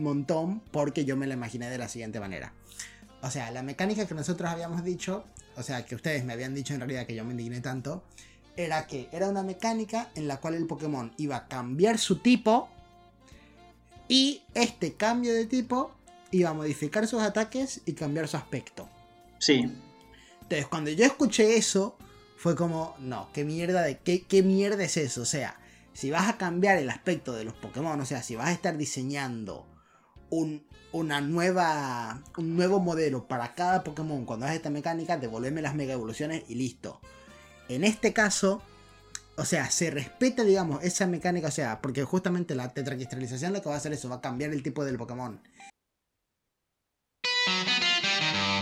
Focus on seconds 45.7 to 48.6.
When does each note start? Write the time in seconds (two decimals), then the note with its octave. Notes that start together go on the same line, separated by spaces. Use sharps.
47.25 B4
47.47 F#3
47.68 B3
47.82 F4
48.04 G3
48.21 D#3
48.34 G2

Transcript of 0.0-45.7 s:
montón porque yo me la imaginé de la siguiente manera. O sea, la mecánica que nosotros habíamos dicho, o sea, que ustedes me habían dicho en realidad que yo me indigné tanto, era que era una mecánica en la cual el Pokémon iba a cambiar su tipo y este cambio de tipo iba a modificar sus ataques y cambiar su aspecto. Sí, Entonces, cuando yo escuché eso, fue como, no, qué mierda de qué, qué mierda es eso. O sea, si vas a cambiar el aspecto de los Pokémon, o sea, si vas a estar diseñando un, una nueva, un nuevo modelo para cada Pokémon cuando hagas esta mecánica, devolverme las mega evoluciones y listo. En este caso, o sea, se respeta, digamos, esa mecánica, o sea, porque justamente la tetracristalización lo que va a hacer eso, va a cambiar el tipo del Pokémon.